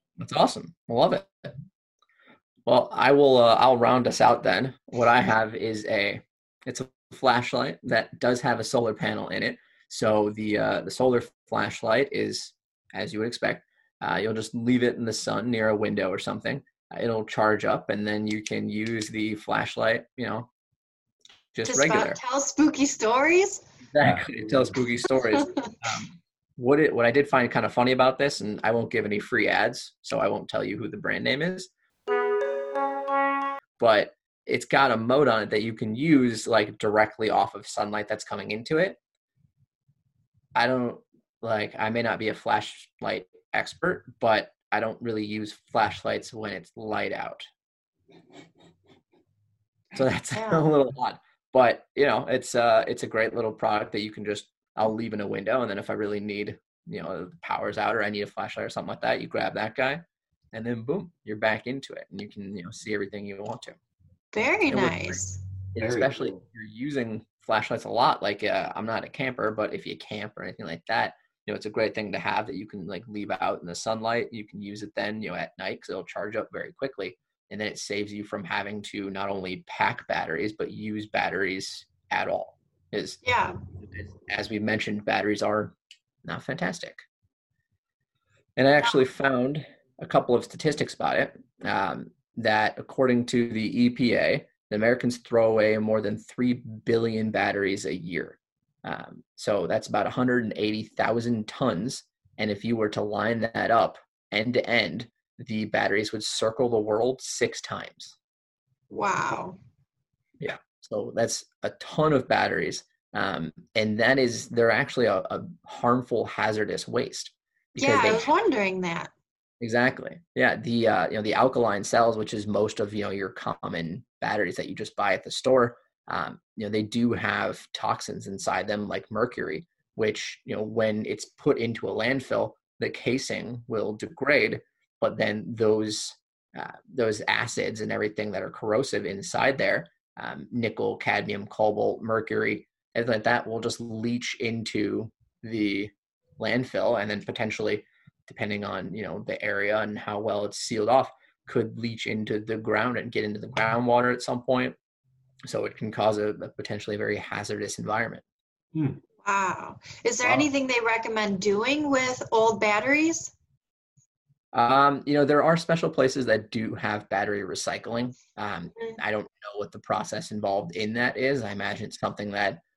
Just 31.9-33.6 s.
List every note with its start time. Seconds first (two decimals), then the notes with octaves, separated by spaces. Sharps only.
32.08 B3 G#4
32.41 C#5
32.74 C#4 C#5
33.08 C#4 C#6
33.42 C#6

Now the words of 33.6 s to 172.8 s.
but it's got a mode on it that you can use like directly off of sunlight that's coming into it. I don't like I may not be a flashlight expert, but I don't really use flashlights when it's light out. So that's Yeah. a little odd. But you know, it's uh it's a great little product that you can just I'll leave in a window and then if I really need, you know, the power's out or I need a flashlight or something like that, you grab that guy and then boom, you're back into it and you can, you know, see everything you want to. Very It nice. Very especially cool. if you're using flashlights a lot. Like uh, I'm not a camper, but if you camp or anything like that, you know, it's a great thing to have that you can like leave out in the sunlight. You can use it then, you know, at night because it'll charge up very quickly, and then it saves you from having to not only pack batteries but use batteries at all. Is Yeah. as we mentioned, batteries are not fantastic. And I actually found a couple of statistics about it um, that, according to the EPA, the Americans throw away more than 3 billion batteries a year. Um, so that's about 180,000 tons. And if you were to line that up end to end, the batteries would circle the world six times. Wow. Yeah. So that's a ton of batteries. Um, and that is, they're actually a, a harmful, hazardous waste. Yeah, I was wondering that. Exactly. Yeah. The uh, you know the alkaline cells, which is most of you know your common batteries that you just buy at the store, um, you know they do have toxins inside them like mercury, which you know when it's put into a landfill, the casing will degrade, but then those uh, those acids and everything that are corrosive inside there, um, nickel, cadmium, cobalt, mercury, everything like that, will just leach into the landfill and then potentially depending on you know the area and how well it's sealed off could leach into the ground and get into the groundwater at some point so it can cause a, a potentially very hazardous environment Wow. Is there Wow. anything they recommend doing with old batteries? um, you know there are special places that do have battery recycling um, Mhm. i don't know what the process involved in that is i imagine it's something that